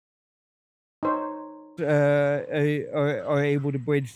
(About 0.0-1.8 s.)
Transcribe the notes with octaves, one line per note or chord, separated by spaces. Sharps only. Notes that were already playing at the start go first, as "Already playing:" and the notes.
D#4 C5 C#5